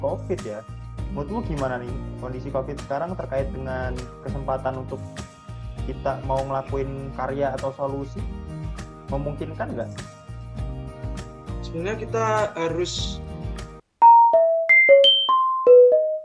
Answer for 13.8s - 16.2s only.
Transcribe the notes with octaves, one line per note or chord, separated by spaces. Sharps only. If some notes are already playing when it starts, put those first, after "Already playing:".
A#5
E5
C7
C#5
G7
C6
B4
D#5